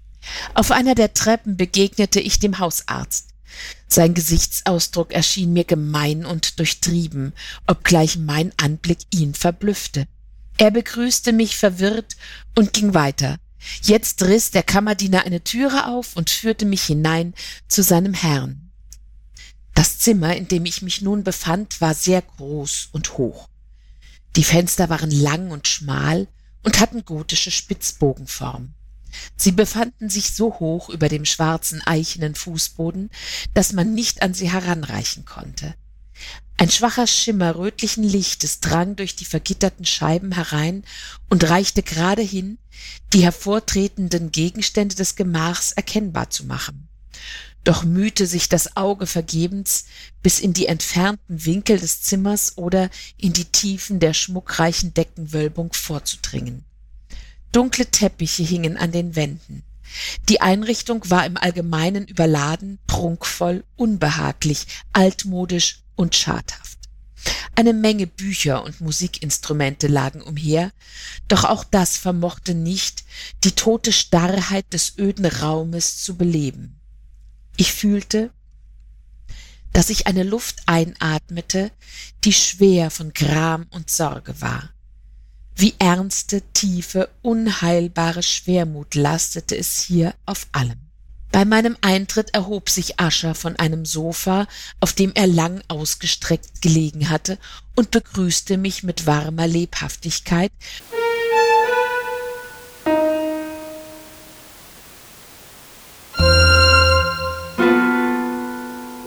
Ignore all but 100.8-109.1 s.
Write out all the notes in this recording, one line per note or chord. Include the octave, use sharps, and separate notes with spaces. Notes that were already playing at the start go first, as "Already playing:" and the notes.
A#4
A5
B4
D#4
E2 C5 F6
B3 F4 F#4 A4 B4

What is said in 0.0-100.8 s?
Auf einer der Treppen begegnete ich dem Hausarzt. Sein Gesichtsausdruck erschien mir gemein und durchtrieben, obgleich mein Anblick ihn verblüffte. Er begrüßte mich verwirrt und ging weiter, Jetzt riss der Kammerdiener eine Türe auf und führte mich hinein zu seinem Herrn. Das Zimmer, in dem ich mich nun befand, war sehr groß und hoch. Die Fenster waren lang und schmal und hatten gotische Spitzbogenform. Sie befanden sich so hoch über dem schwarzen eichenen Fußboden, dass man nicht an sie heranreichen konnte. Ein schwacher Schimmer rötlichen Lichtes drang durch die vergitterten Scheiben herein und reichte gerade hin, die hervortretenden Gegenstände des Gemachs erkennbar zu machen. Doch mühte sich das Auge vergebens, bis in die entfernten Winkel des Zimmers oder in die Tiefen der schmuckreichen Deckenwölbung vorzudringen. Dunkle Teppiche hingen an den Wänden. Die Einrichtung war im Allgemeinen überladen, prunkvoll, unbehaglich, altmodisch und schadhaft. Eine Menge Bücher und Musikinstrumente lagen umher, doch auch das vermochte nicht, die tote Starrheit des öden Raumes zu beleben. Ich fühlte, dass ich eine Luft einatmete, die schwer von Gram und Sorge war. Wie ernste, tiefe, unheilbare Schwermut lastete es hier auf allem. Bei meinem Eintritt erhob sich Ascher von einem Sofa, auf dem er lang ausgestreckt gelegen hatte, und begrüßte mich mit warmer Lebhaftigkeit,